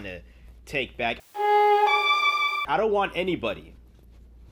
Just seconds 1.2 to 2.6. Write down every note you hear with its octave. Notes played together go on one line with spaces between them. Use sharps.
G#4
D6